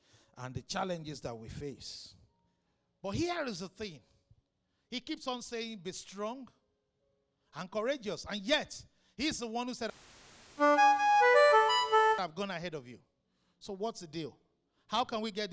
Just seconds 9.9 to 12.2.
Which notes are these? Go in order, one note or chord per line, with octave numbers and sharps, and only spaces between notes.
D4
G#5
G#5
B4
D5
A4
B5
A4